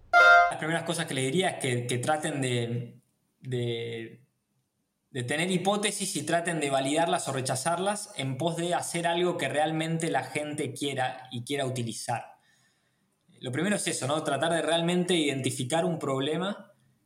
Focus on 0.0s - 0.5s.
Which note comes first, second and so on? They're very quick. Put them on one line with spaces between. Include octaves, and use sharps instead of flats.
F5 D#5 C5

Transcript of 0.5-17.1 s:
las primeras cosas que le diría es que, traten de, de, tener hipótesis y traten de validarlas o rechazarlas en pos de hacer algo que realmente la gente quiera y quiera utilizar. Lo primero es eso, ¿no? Tratar de realmente identificar un problema